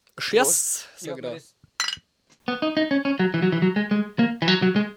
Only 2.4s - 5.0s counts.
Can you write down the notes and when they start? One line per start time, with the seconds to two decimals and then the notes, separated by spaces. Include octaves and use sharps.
2.48 B3
2.62 D#4
2.77 D#4
2.91 C#4
3.05 C#4
3.19 F#3
3.34 E3
3.42 F#3
3.52 E3
3.62 F#3
3.76 G#3
3.91 G#3
4.19 A#3
4.42 E3
4.48 F#3
4.62 F#3
4.76 G#3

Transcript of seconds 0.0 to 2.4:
Cheers, Ja, sag das-